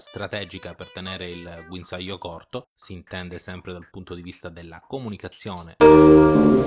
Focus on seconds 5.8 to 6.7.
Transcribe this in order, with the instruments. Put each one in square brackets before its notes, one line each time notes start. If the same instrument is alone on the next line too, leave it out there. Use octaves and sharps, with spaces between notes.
[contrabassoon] D#2 [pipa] A#3
[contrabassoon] D2
C3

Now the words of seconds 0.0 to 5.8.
strategica per tenere il guinzaglio corto, si intende sempre dal punto di vista della comunicazione